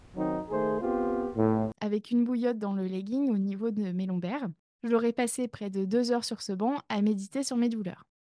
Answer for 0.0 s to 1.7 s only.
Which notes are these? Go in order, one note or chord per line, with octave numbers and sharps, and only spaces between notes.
D#3 F#3 C4 D#4
D#3 A3 G#4 C5
B3 C4 F4 G4
A2